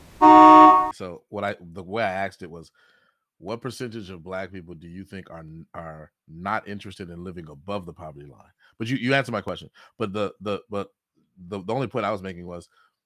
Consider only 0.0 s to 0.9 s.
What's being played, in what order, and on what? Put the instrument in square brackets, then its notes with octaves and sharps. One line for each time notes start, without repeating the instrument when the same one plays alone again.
[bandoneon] D#4 F#4